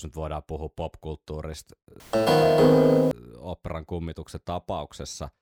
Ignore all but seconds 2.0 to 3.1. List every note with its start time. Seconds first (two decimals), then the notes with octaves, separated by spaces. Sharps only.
2.13 A2
2.27 D#3 F3 B3
2.42 E5
2.58 D#3 B3 C4 G#4